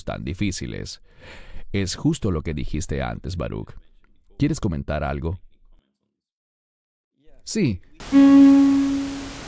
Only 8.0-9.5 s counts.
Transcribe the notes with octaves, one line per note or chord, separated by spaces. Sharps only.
C#4